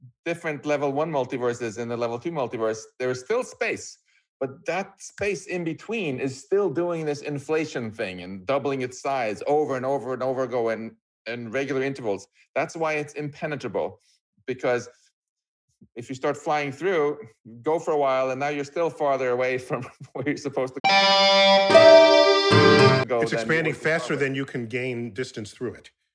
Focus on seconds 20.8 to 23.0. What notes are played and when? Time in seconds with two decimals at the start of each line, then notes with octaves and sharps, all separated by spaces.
20.85 D5 G5
21.70 D#4 G4 D5 E5
22.50 G#2 D3 F3
22.79 C3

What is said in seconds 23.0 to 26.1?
go. It's expanding faster than you can gain distance through it.